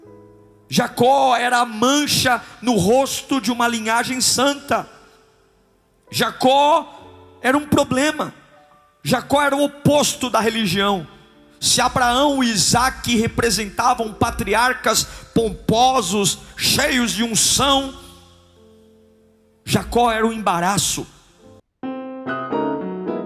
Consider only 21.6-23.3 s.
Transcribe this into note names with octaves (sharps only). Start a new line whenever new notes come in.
C4
C3 C4 E5 D#6 F#6
D2 A3 C#4 D#4 A#4 A#5
F#3
E3 G#3 A#3 B3 E4